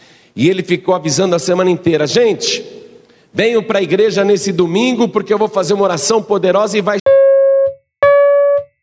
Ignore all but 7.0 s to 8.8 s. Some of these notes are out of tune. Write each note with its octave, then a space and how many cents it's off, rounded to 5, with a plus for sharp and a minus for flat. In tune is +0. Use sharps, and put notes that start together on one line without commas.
C#5 -30
C#5 +45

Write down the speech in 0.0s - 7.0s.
e ele ficou avisando a semana inteira: gente, venham para a igreja nesse domingo, porque eu vou fazer uma oração poderosa e vai